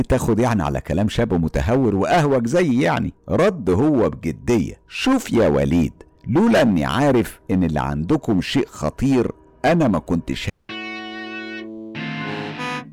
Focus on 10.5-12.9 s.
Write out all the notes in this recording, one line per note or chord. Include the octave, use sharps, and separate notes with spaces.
A2 F#4
D3 D#3 A3 C4 F4
C#2 G#2 C6 F#6
C#2 B3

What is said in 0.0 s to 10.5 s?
تاخد يعني على كلام شاب متهور وأهوج زي يعني؟ رد هو بجدية. شوف يا وليد لولا اني عارف ان اللي عندكم شيء خطير أنا ما كنتش